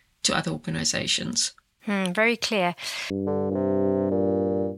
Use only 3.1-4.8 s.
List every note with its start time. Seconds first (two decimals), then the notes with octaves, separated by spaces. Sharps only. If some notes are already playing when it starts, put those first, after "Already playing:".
Already playing: G2
3.27 D3
3.51 A#2
3.55 C3
4.11 A#2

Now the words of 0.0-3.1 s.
to other organizations. Hmm, very clear.